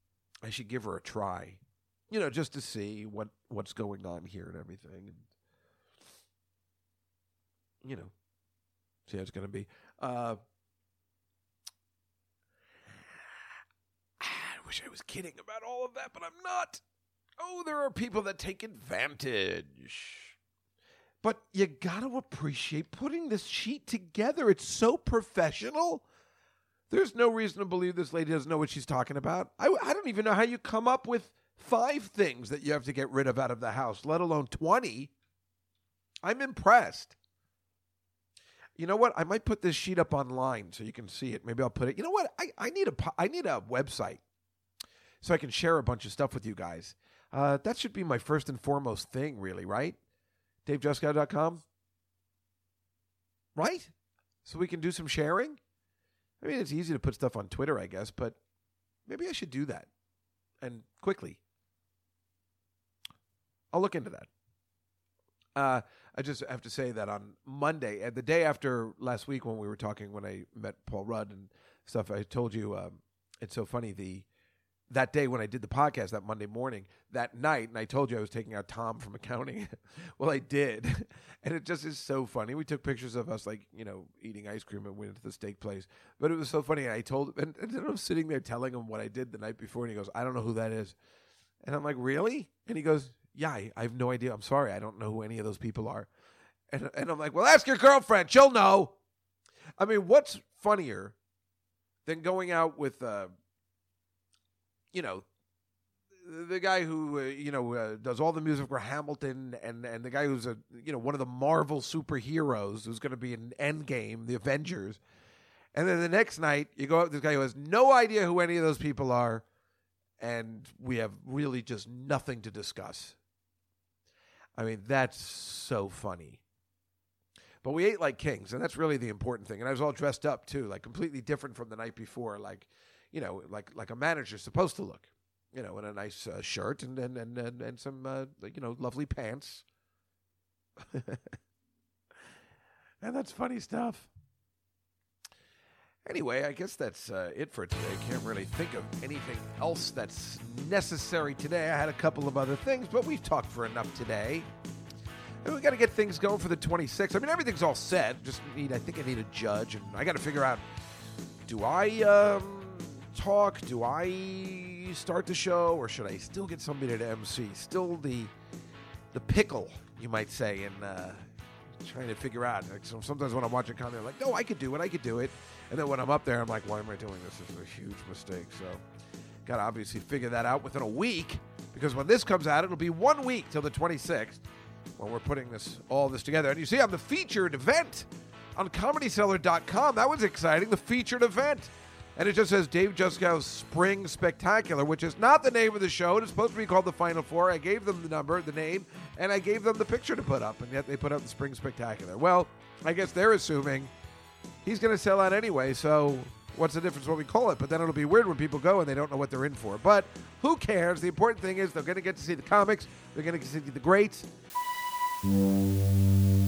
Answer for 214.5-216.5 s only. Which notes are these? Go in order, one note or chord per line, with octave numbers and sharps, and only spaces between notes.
B5
G2